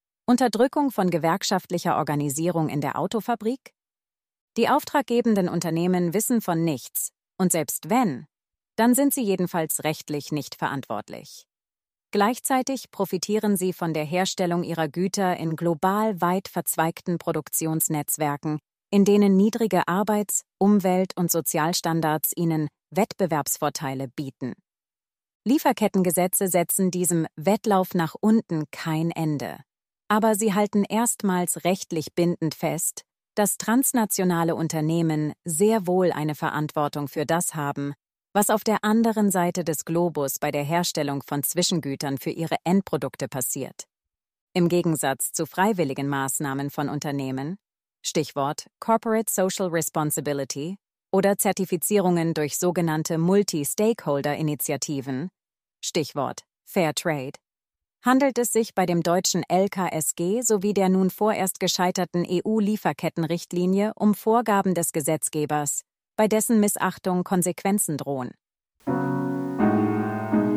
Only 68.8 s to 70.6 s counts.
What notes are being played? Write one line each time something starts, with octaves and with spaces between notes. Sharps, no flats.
C#3 F#3 B3
A2 G#3 D#4 F#4
B2 G#3 D#4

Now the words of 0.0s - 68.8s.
Unterdrückung von gewerkschaftlicher Organisierung in der Autofabrik? Die auftraggebenden Unternehmen wissen von nichts, und selbst wenn, dann sind sie jedenfalls rechtlich nicht verantwortlich. Gleichzeitig profitieren sie von der Herstellung ihrer Güter in global weit verzweigten Produktionsnetzwerken, in denen niedrige Arbeits-, Umwelt- und Sozialstandards ihnen Wettbewerbsvorteile bieten. Lieferkettengesetze setzen diesem Wettlauf nach unten kein Ende. Aber sie halten erstmals rechtlich bindend fest, dass transnationale Unternehmen sehr wohl eine Verantwortung für das haben, was auf der anderen Seite des Globus bei der Herstellung von Zwischengütern für ihre Endprodukte passiert. Im Gegensatz zu freiwilligen Maßnahmen von Unternehmen, Stichwort Corporate Social Responsibility oder Zertifizierungen durch sogenannte Multi-Stakeholder-Initiativen, Stichwort Fair Trade, handelt es sich bei dem deutschen LKSG sowie der nun vorerst gescheiterten EU-Lieferkettenrichtlinie um Vorgaben des Gesetzgebers, bei dessen Missachtung Konsequenzen drohen.